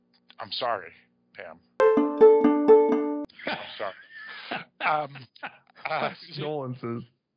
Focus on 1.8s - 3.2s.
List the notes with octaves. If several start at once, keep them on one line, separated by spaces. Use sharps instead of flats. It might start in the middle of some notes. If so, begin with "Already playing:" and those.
Already playing: A4 C5
D4
A4
D4
A4
D4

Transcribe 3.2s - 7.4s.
I'm sorry. um, uh, Condolences.